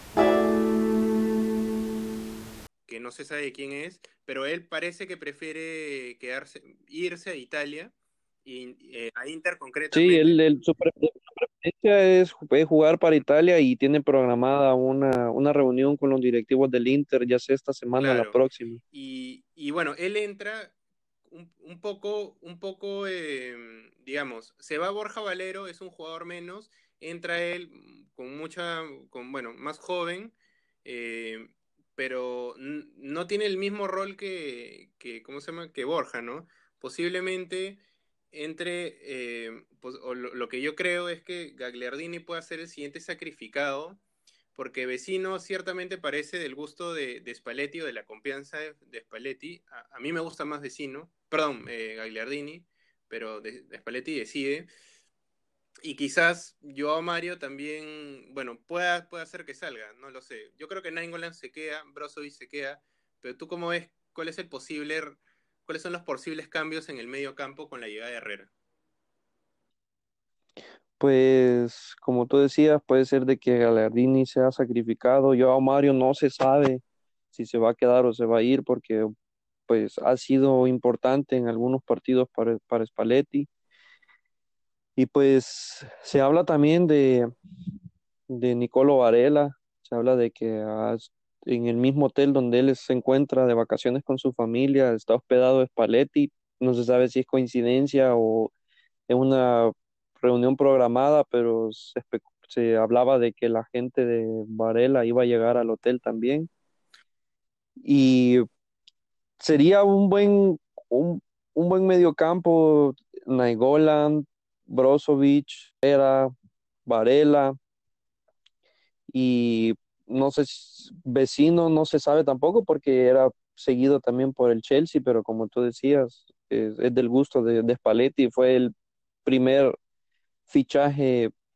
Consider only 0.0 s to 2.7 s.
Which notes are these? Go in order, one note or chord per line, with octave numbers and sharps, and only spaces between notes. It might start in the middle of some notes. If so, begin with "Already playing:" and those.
A3 E4 F#4 G#4 D5 E5